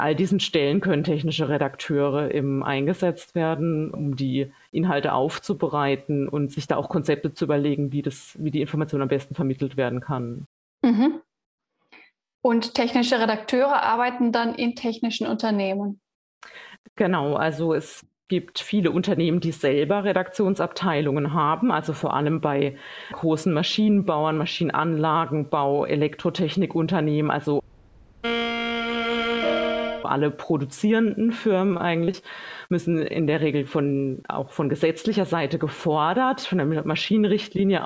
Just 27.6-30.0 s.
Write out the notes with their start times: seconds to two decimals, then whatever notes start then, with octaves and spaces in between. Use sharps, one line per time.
28.24 A#3
29.42 E4 D5 D#5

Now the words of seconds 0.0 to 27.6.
all diesen Stellen können technische Redakteure eben eingesetzt werden, um die Inhalte aufzubereiten und sich da auch Konzepte zu überlegen, wie, das, wie die Information am besten vermittelt werden kann. Mhm. Und technische Redakteure arbeiten dann in technischen Unternehmen. Genau, also es gibt viele Unternehmen, die selber Redaktionsabteilungen haben, also vor allem bei großen Maschinenbauern, Maschinenanlagenbau, Elektrotechnikunternehmen, also